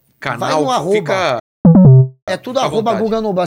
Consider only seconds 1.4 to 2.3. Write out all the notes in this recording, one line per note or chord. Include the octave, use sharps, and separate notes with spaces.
E3
F#3
C3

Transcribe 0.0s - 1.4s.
canal. Vai no arroba.